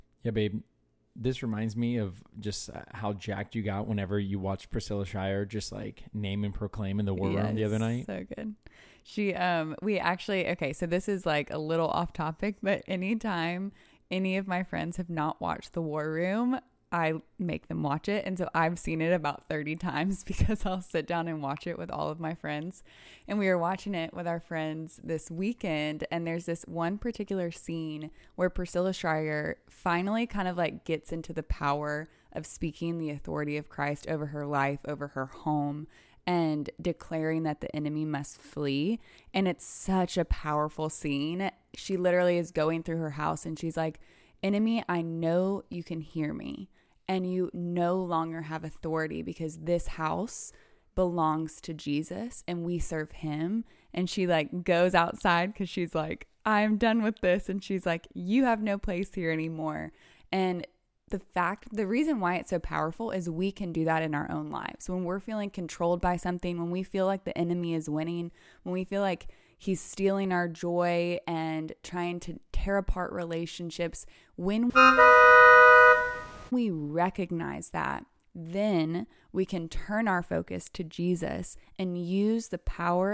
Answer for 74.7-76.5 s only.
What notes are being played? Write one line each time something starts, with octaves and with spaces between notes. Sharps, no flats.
C4 D#6 F6
B4 D#5